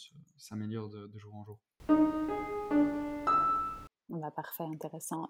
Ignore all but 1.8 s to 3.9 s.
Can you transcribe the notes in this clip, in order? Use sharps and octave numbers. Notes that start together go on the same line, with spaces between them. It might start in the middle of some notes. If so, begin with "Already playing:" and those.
D#4
G#4
D4
E6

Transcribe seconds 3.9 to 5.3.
Bah, parfait, intéressant.